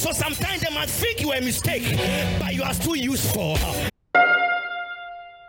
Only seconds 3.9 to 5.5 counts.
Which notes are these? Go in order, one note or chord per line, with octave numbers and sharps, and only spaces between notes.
F5